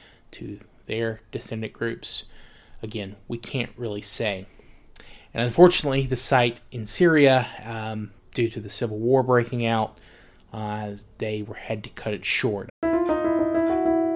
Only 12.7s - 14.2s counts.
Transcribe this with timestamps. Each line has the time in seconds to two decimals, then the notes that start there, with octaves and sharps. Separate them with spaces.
12.83 E4
12.93 F4
13.09 D#4
13.24 E4
13.39 D#4
13.54 E4
13.70 F#4
13.85 E4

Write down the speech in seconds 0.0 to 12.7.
to their descendant groups. Again, we can't really say. And unfortunately, the site in Syria, um, due to the civil war breaking out, uh, they were had to cut it short.